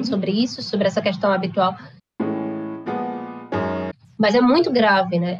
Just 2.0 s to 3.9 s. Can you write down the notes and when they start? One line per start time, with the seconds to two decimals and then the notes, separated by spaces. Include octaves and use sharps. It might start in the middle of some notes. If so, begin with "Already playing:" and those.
2.20 A2 E3 G#3 C#4
2.86 A#2 F3 G#3 B3
3.52 F#2 D#3 G#3 C#4